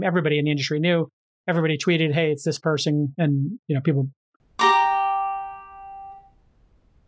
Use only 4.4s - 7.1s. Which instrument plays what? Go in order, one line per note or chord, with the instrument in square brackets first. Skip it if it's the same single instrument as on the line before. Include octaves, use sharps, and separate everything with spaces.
[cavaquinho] G4 A#5 D6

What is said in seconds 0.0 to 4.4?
Everybody in the industry knew. Everybody tweeted, "Hey, it's this person," and you know, people.